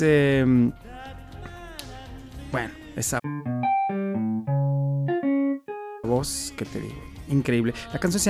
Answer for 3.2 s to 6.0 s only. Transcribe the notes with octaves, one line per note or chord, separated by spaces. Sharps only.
D3
B2
G5
G3
A2
C#3
F4
C#4
G#4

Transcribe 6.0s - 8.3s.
voz que te digo increíble. La canción se